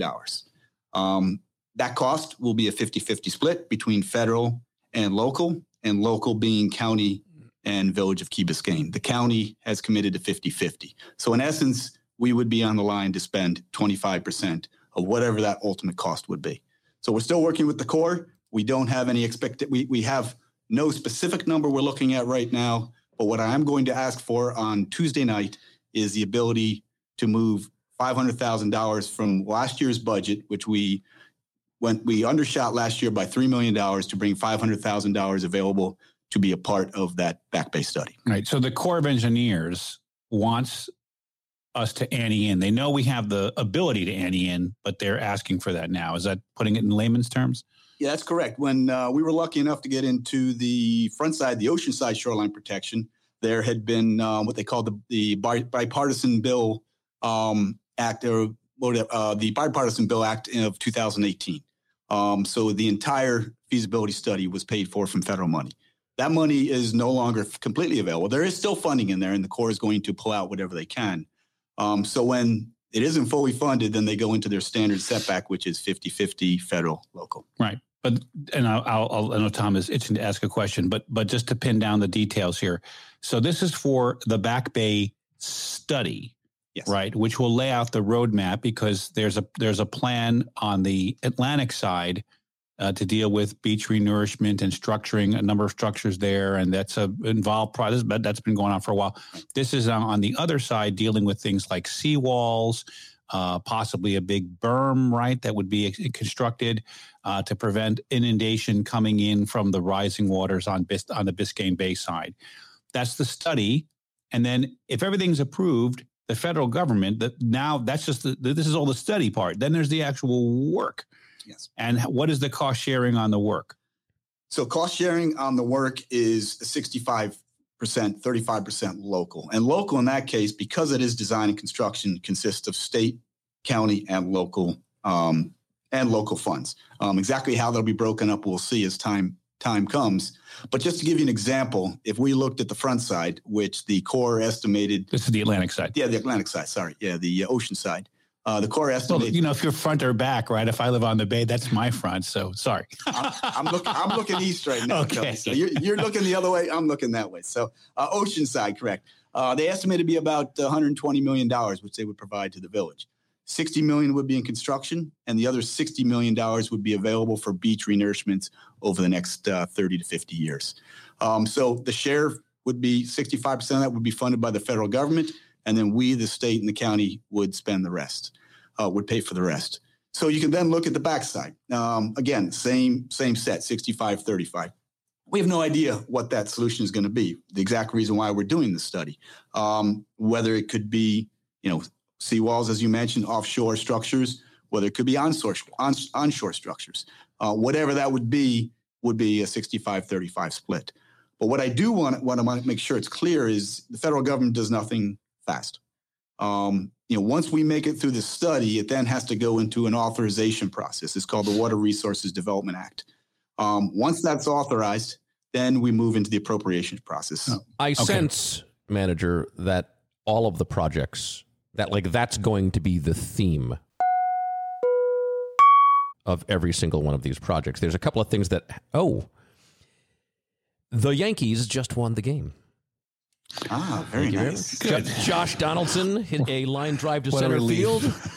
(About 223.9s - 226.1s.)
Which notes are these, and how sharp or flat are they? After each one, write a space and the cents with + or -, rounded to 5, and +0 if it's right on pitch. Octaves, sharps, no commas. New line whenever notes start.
F#5 -15
B4 +0
C#6 +25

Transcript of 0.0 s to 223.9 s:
dollars. Um, that cost will be a 50 50 split between federal and local, and local being county and village of Key Biscayne. The county has committed to 50 50. So, in essence, we would be on the line to spend 25% of whatever that ultimate cost would be. So we're still working with the Corps. We don't have any expected, we, we have no specific number we're looking at right now. But what I am going to ask for on Tuesday night is the ability to move $500,000 from last year's budget, which we went, we undershot last year by $3 million to bring $500,000 available to be a part of that back bay study. Right. So the Corps of Engineers wants us to ante in. They know we have the ability to ante in, but they're asking for that now. Is that putting it in layman's terms? Yeah, that's correct. When uh, we were lucky enough to get into the front side, the ocean side shoreline protection, there had been um, what they called the, the bipartisan bill um, act, or uh, the bipartisan bill act of 2018. Um, so the entire feasibility study was paid for from federal money. That money is no longer completely available. There is still funding in there, and the Corps is going to pull out whatever they can. Um, so when it isn't fully funded, then they go into their standard setback, which is 50 50 federal local. Right. But, and I'll, I'll, i know Tom is itching to ask a question, but, but just to pin down the details here. So this is for the Back Bay study, yes. right? Which will lay out the roadmap because there's a, there's a plan on the Atlantic side uh, to deal with beach renourishment and structuring a number of structures there, and that's a involved process. But that's been going on for a while. This is on the other side dealing with things like seawalls, uh, possibly a big berm, right, that would be constructed uh, to prevent inundation coming in from the rising waters on Bis- on the Biscayne Bay side. That's the study, and then if everything's approved, the federal government that now that's just the, this is all the study part. Then there's the actual work Yes. And what is the cost sharing on the work? So cost sharing on the work is 65%, 35% local. And local in that case, because it is design and construction, consists of state, county, and local um, and local funds. Um, exactly how they'll be broken up, we'll see as time time comes. But just to give you an example, if we looked at the front side, which the Corps estimated, this is the Atlantic side. Yeah, the Atlantic side. Sorry, yeah, the uh, ocean side. Uh, the Corps estimate. Well, you know, if you're front or back, right? If I live on the bay, that's my front. So sorry. I'm, I'm, looking. I'm looking east right now. Okay. So you're, you're, looking the other way. I'm looking that way. So uh, Oceanside, correct? Uh, they estimate to be about 120 million dollars, which they would provide to the village. 60 million would be in construction, and the other 60 million dollars would be available for beach renourishments over the next uh, 30 to 50 years. Um, so the share would be 65% of that would be funded by the federal government and then we, the state and the county, would spend the rest, uh, would pay for the rest. So you can then look at the backside. Um, again, same same set, 65, 35. We have no idea what that solution is going to be. The exact reason why we're doing this study, um, whether it could be, you know, seawalls, as you mentioned, offshore structures, whether it could be onshore, on, onshore structures. Uh, whatever that would be, would be a 65 35 split. But what I do want, want to make sure it's clear is the federal government does nothing fast. Um, you know, once we make it through the study, it then has to go into an authorization process. It's called the Water Resources Development Act. Um, once that's authorized, then we move into the appropriations process. Oh, I okay. sense, manager, that all of the projects that like that's going to be the theme